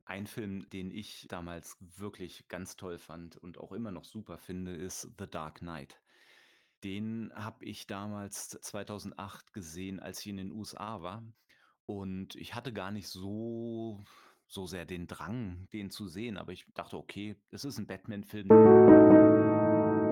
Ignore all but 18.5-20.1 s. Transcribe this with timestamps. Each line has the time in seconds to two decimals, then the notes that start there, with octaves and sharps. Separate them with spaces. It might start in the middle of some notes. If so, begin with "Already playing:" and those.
Already playing: A2 A3 D#4 A4
18.65 F#4
18.88 D#4
19.10 D#4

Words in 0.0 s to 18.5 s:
Ein Film, den ich damals wirklich ganz toll fand und auch immer noch super finde, ist The Dark Knight. Den habe ich damals 2008 gesehen, als ich in den USA war. Und ich hatte gar nicht so so sehr den Drang, den zu sehen, aber ich dachte: „Okay, es ist ein Batman-Film,